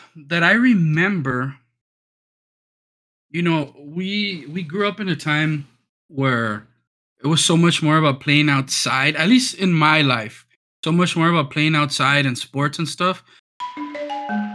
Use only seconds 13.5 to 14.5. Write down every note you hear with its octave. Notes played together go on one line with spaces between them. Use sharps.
B5
D4
D5
G#5
G#3